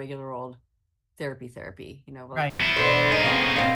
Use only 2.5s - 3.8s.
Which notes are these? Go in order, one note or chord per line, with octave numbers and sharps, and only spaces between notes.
B3 E4
B2 D3 C5
A#3 D#4 G#4
C#3 B3 C4
B2 C4 F5